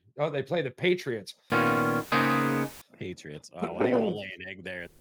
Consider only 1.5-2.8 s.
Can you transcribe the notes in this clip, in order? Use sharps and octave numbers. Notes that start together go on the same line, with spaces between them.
A#2 D#3 B3 C#4 F4
C#3 A#3 B3 D#4 G#4 C5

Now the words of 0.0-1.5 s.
Oh, they play the Patriots.